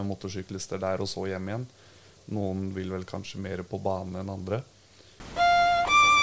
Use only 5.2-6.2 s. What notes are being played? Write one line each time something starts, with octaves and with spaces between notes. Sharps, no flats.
F5
D6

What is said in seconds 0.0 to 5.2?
med motorsyklister der, og så hjem igjen. Noen vil vel kanskje mer på bane enn andre.